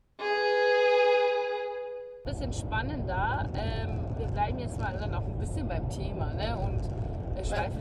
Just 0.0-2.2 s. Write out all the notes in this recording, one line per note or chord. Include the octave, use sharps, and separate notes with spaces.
G#4 B4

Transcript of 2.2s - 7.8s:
bisschen spannender. Ähm, wir bleiben jetzt mal dann auch ein bisschen beim Thema ne? und schweifen